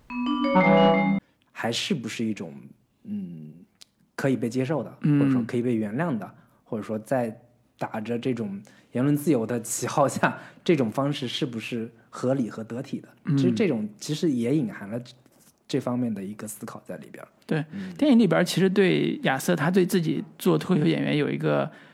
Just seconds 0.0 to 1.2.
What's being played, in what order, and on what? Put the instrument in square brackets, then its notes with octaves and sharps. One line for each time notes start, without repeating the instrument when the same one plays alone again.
[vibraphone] B3
D4
C#5
[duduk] F#3
[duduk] E3 [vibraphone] G3
[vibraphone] C#4
G3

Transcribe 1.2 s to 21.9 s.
还是不是一种嗯可以被接受的，或者说可以被原谅的，或者说在打着这种言论自由的旗号下， 这种方式是不是合理和得体的？其实这种其实也隐含了这方面的一个思考在里边儿。对，电影里边其实对亚瑟他对自己做脱口秀演员有一个